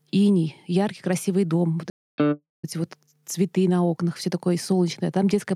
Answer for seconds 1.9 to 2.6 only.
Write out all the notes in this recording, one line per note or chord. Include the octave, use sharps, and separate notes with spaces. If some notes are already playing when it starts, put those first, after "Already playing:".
D3